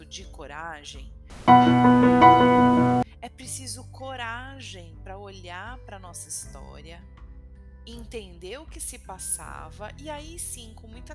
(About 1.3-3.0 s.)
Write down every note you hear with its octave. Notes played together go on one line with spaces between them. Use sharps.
B2 F#5 B5
B2
B3
B3
B2 F#5 B5
B3
B2
B2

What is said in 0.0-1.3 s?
de coragem,